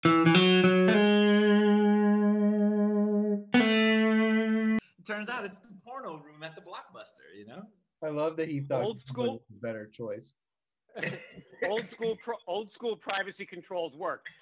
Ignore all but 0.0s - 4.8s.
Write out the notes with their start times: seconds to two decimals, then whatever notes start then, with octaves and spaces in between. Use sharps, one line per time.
0.05 E3
0.26 E3
0.35 F#3
0.64 F#3
0.88 A3
0.94 G#3
3.54 B3
3.60 A3